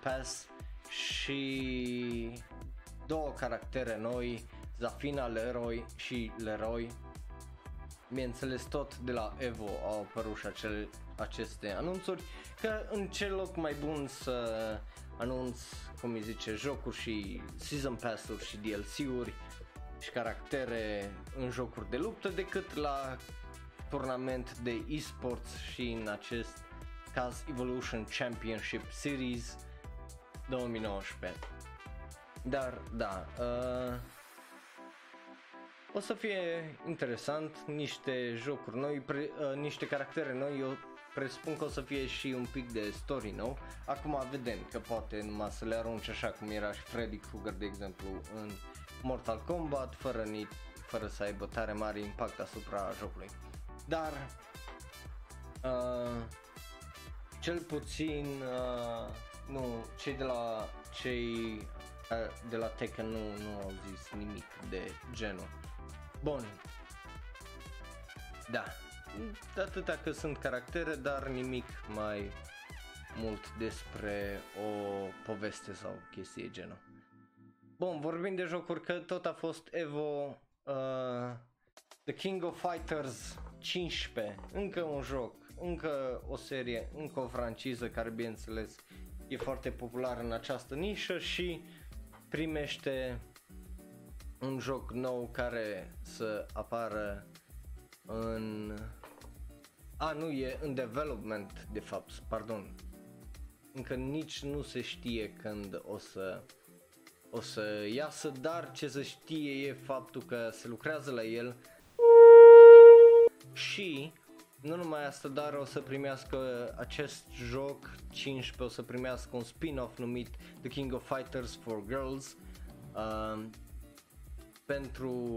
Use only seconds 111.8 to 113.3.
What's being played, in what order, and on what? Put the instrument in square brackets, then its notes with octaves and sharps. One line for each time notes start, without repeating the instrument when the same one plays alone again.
[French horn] A#4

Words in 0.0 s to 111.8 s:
Pass și două caractere noi, Zafina Leroy și Leroy bineînțeles tot de la Evo au apărut și acele, aceste anunțuri, că în ce loc mai bun să anunț, cum îi zice, jocuri și Season Pass-uri și DLC-uri și caractere în jocuri de luptă decât la turnament de esports și în acest caz Evolution Championship Series 2019. Dar, da, uh, o să fie interesant, niște jocuri noi, pre, uh, niște caractere noi, eu presupun că o să fie și un pic de story nou. Acum vedem că poate numai să le arunci așa cum era și Freddy Krueger de exemplu în Mortal Kombat fără, ni, fără să aibă tare mare impact asupra jocului. Dar uh, cel puțin uh, nu, cei de la cei uh, de la Tekken nu, nu au zis nimic de genul. Bun. da, atâta că sunt caractere, dar nimic mai mult despre o poveste sau chestie genul. Bun, vorbim de jocuri că tot a fost Evo uh, The King of Fighters 15, încă un joc, încă o serie, încă o franciză care bineînțeles e foarte populară în această nișă și primește un joc nou care să apară în... A, nu, e în development de fapt, pardon. Încă nici nu se știe când o să o să iasă, dar ce se știe e faptul că se lucrează la el